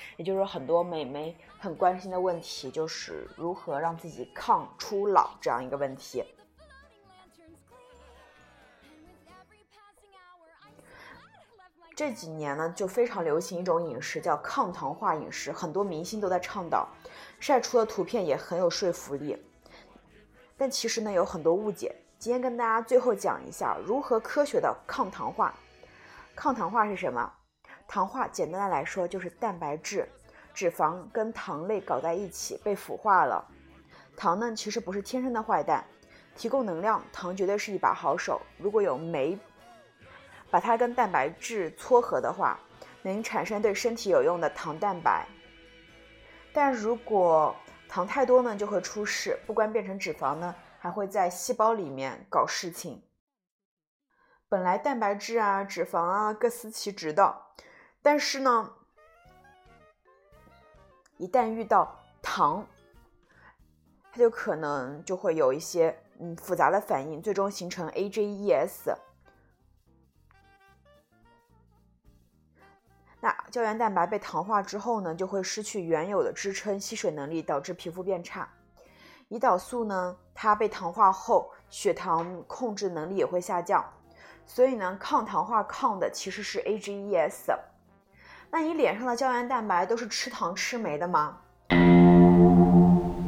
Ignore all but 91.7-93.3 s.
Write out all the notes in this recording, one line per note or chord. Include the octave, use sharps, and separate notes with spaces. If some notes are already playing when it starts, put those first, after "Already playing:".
F2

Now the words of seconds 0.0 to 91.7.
也就是很多美眉很关心的问题，就是如何让自己抗初老这样一个问题。这几年呢，就非常流行一种饮食，叫抗糖化饮食，很多明星都在倡导，晒出的图片也很有说服力。但其实呢，有很多误解。今天跟大家最后讲一下如何科学的抗糖化。抗糖化是什么？糖化简单的来说就是蛋白质、脂肪跟糖类搞在一起被腐化了。糖呢，其实不是天生的坏蛋，提供能量，糖绝对是一把好手。如果有酶。把它跟蛋白质撮合的话，能产生对身体有用的糖蛋白。但如果糖太多呢，就会出事。不光变成脂肪呢，还会在细胞里面搞事情。本来蛋白质啊、脂肪啊各司其职的，但是呢，一旦遇到糖，它就可能就会有一些嗯复杂的反应，最终形成 AGEs。胶原蛋白被糖化之后呢，就会失去原有的支撑吸水能力，导致皮肤变差。胰岛素呢，它被糖化后，血糖控制能力也会下降。所以呢，抗糖化抗的其实是 AGEs。那你脸上的胶原蛋白都是吃糖吃没的吗？